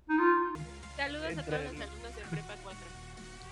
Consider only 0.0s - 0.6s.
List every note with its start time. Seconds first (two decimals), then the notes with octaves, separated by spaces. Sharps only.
0.10 D#4
0.19 F4